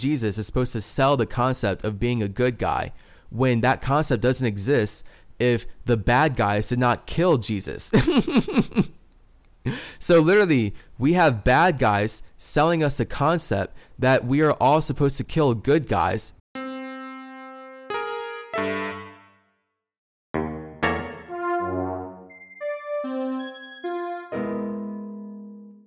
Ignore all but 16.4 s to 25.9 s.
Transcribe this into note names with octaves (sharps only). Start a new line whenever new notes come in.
C4
G#4 A#4
G2 A4 E5
D#2
E2 A#3 A4 C#5 A#5
F4
F#2
C7
D5
C4
G#6
F4
G#3 B3 E4 A#4 D#5